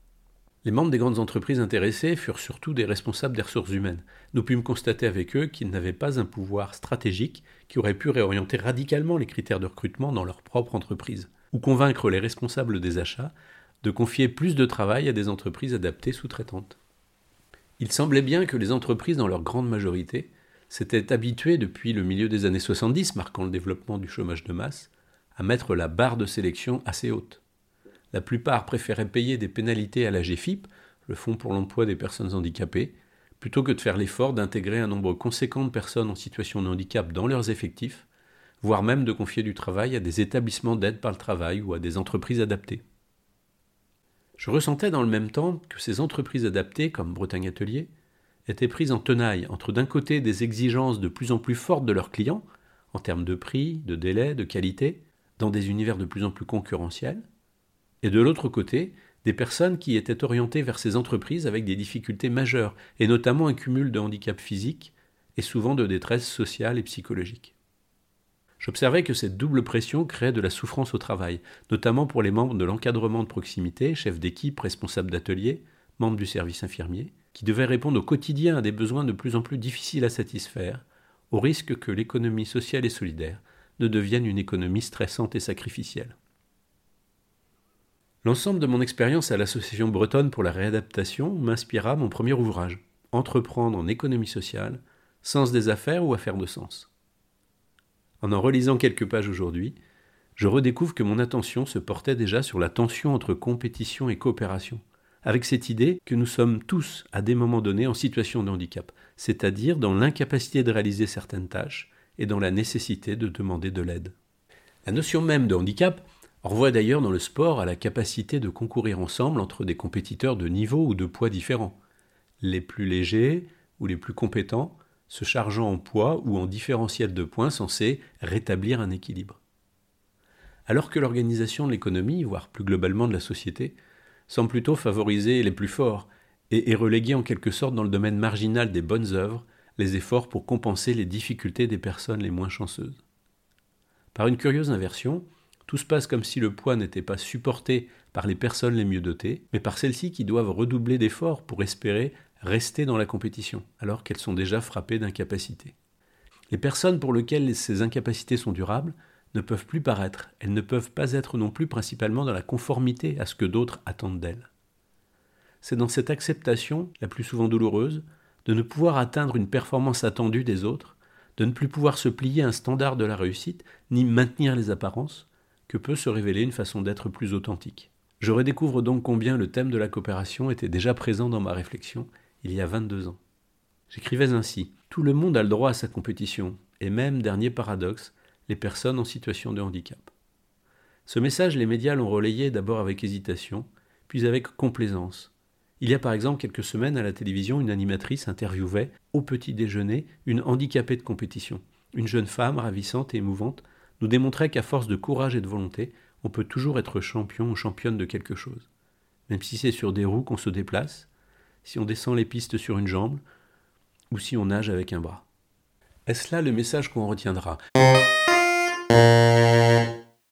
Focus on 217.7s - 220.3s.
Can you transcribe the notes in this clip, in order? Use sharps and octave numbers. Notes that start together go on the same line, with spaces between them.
C3
D#5
F4
A#2